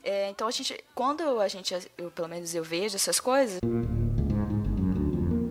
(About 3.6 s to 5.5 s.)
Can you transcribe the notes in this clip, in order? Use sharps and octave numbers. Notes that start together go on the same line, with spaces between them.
A#2
D1
C#2
G#2
G#2
G1
F#2
D2
F2
A#3